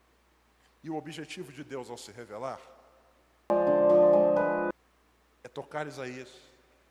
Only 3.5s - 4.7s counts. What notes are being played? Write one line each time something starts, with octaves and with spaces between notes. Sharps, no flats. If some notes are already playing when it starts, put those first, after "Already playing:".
Already playing: F3 G#3 C5 D5
D3
F3
G#3
G#3 B4